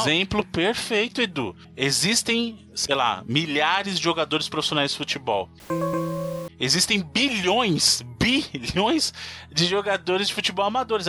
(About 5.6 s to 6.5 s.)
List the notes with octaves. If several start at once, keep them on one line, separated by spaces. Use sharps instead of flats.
E3 C5
C#5
E3 C5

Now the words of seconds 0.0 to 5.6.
Exemplo perfeito, Edu. Existem, sei lá, milhares de jogadores profissionais de futebol.